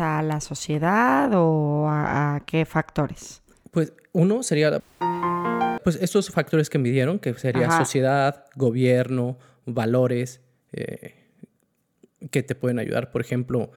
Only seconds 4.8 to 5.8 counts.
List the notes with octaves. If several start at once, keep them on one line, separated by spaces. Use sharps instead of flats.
F3 A#5
F3 C6
A#3 C6
G5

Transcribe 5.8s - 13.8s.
pues estos factores que me dieron, que sería sociedad, gobierno, valores, eh, que te pueden ayudar. Por ejemplo,